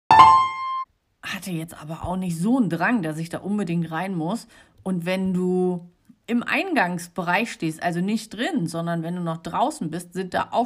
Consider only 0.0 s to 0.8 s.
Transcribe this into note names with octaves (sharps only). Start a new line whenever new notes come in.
A5
C6